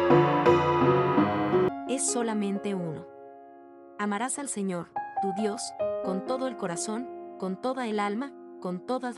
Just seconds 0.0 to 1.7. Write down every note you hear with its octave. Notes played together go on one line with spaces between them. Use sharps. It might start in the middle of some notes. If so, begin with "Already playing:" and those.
Already playing: F2 C#5
D3 F3 B4
F2 B4
C#3 F#3
G#2
F#3